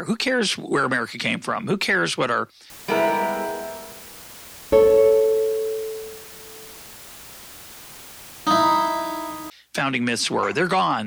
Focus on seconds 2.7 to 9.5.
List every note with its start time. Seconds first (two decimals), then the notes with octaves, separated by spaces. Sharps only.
2.88 G3 G#3 B3 E4 A#4
4.72 A4 C#5
8.47 D#4 E4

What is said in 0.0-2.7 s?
Who cares where America came from? Who cares what our